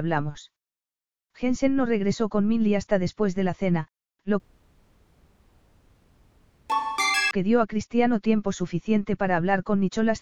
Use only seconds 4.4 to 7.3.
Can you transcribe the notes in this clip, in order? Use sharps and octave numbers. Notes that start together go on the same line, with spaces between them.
A5 C#6
G4 D6 C7
G#6 E7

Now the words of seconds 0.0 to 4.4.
hablamos. Jensen no regresó con Minley hasta después de la cena, lo